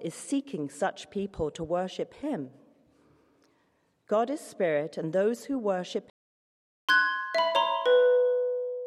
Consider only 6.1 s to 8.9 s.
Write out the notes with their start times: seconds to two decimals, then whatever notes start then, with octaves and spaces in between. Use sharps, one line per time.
6.89 C6 F#6 G#6
7.35 E5 B5
7.55 C#5 A#5 C6
7.86 B4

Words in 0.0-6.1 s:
is seeking such people to worship him. God is spirit, and those who worship